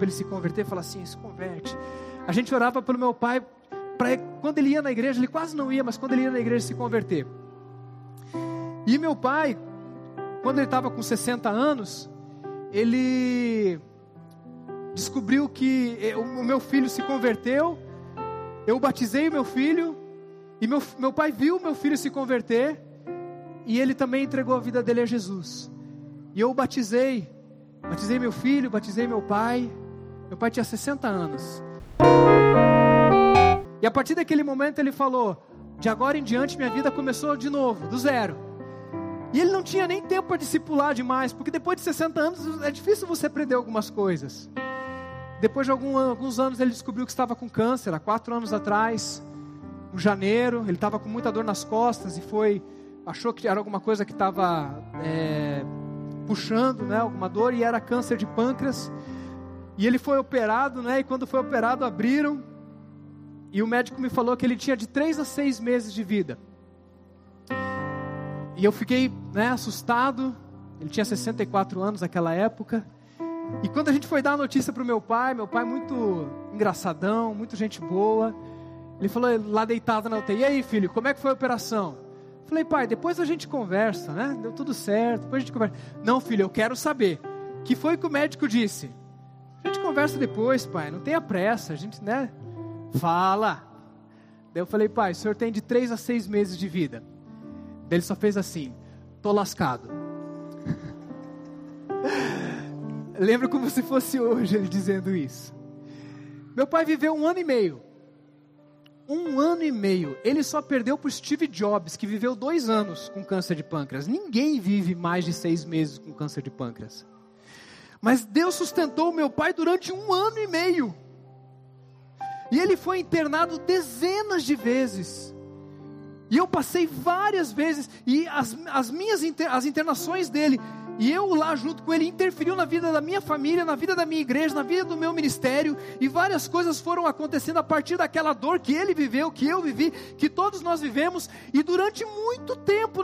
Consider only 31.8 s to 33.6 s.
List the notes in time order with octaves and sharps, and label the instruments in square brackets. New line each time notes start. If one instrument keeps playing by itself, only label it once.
[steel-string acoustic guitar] C#3 A#4 [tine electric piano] D#4 F4 B4
[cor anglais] G#4
[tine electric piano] A#3 C5 [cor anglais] D#4
[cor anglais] G4
[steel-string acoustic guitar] F2 F#5 G#5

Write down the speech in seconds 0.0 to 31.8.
ele se converter? Fala assim: se converte. A gente orava pelo meu pai, para quando ele ia na igreja, ele quase não ia, mas quando ele ia na igreja se converter. E meu pai, quando ele estava com 60 anos, ele descobriu que o meu filho se converteu, eu batizei o meu filho, e meu, meu pai viu meu filho se converter, e ele também entregou a vida dele a Jesus. E eu o batizei, batizei meu filho, batizei meu pai. Meu pai tinha 60 anos.